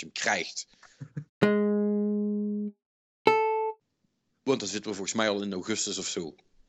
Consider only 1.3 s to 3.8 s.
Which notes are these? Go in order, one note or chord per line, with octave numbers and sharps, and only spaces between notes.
G#3
A4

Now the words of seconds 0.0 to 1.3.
je hem krijgt.